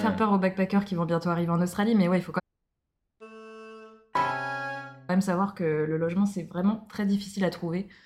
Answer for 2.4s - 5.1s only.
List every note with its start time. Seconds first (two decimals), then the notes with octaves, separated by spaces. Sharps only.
3.21 A3
4.15 C3 C#4 A4 G#5 B5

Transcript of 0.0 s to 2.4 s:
faire peur aux backpackers qui vont bientôt arriver en Australie, mais ouais, il faut quand